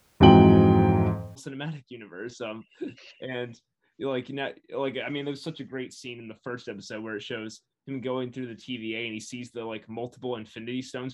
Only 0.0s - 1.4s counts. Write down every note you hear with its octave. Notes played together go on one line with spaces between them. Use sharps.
F2 G#2 E3 F#3 G5 F#7